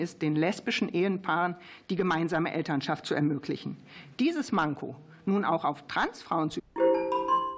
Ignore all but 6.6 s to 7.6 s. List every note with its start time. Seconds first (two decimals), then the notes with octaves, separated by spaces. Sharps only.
6.76 E4 G4 C5
6.94 A5
7.12 B5
7.28 C6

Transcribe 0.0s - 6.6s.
ist, den lesbischen Ehepaaren die gemeinsame Elternschaft zu ermöglichen. Dieses Manko nun auch auf Transfrauen zu